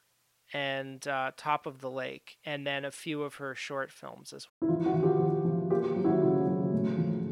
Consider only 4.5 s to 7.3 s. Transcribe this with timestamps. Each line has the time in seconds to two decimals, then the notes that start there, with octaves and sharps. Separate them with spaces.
4.62 E4
4.68 F3 F4
4.86 E4 F#4
4.94 F3
5.03 F4 G4
5.19 F3
5.45 F3
5.70 A#3 F4 G4
5.96 F#3
6.05 E4 F#4
6.22 C#3
6.47 F#3
6.72 A2
6.97 F3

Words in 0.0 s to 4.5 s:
and uh, Top of the Lake, and then a few of her short films as